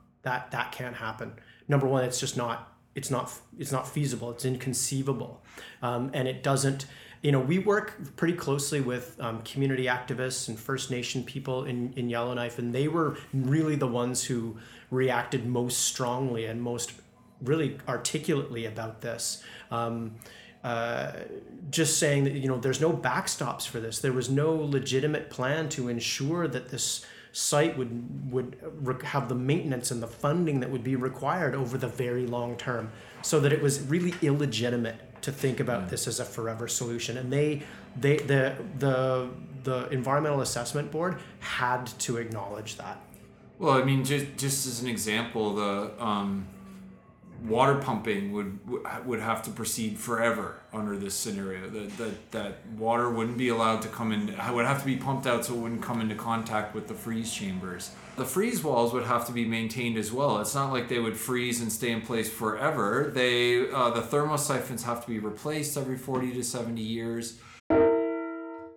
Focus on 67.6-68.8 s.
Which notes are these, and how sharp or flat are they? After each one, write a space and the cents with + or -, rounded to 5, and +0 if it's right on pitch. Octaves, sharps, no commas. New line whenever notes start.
E4 +0 A#4 -30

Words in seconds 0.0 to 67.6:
That that can't happen. Number one, it's just not it's not it's not feasible. It's inconceivable, um, and it doesn't. You know, we work pretty closely with um, community activists and First Nation people in, in Yellowknife, and they were really the ones who reacted most strongly and most really articulately about this. Um, uh, just saying that you know there's no backstops for this. There was no legitimate plan to ensure that this site would would have the maintenance and the funding that would be required over the very long term. So that it was really illegitimate to think about this as a forever solution. And they they the the the environmental assessment board had to acknowledge that. Well, I mean, just just as an example, the um, water pumping would would have to proceed forever under this scenario. That that that water wouldn't be allowed to come in. Would have to be pumped out so it wouldn't come into contact with the freeze chambers. The freeze walls would have to be maintained as well. It's not like they would freeze and stay in place forever. They uh, the thermosiphons have to be replaced every forty to seventy years.